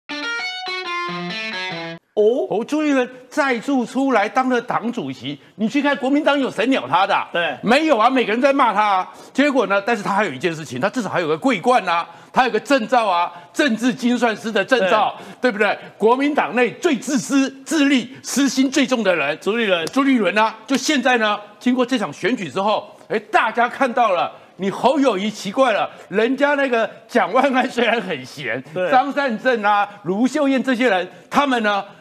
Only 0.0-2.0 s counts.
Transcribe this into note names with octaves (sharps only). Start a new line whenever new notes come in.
D4
A#4
F#5
F#4
F4
F3
A3
F#3
E3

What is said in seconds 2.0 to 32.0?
哦，哦，朱立伦再度出来当了党主席，你去看国民党有谁鸟他的？对，没有啊，每个人在骂他。啊。结果呢？但是他还有一件事情，他至少还有个桂冠啊，他有个证照啊，政治精算师的证照，对不对？国民党内最自私、自利、私心最重的人，朱立伦，朱立伦啊，就现在呢，经过这场选举之后，哎，大家看到了。你侯友谊奇怪了，人家那个蒋万安虽然很闲，张善政啊、卢秀燕这些人，他们呢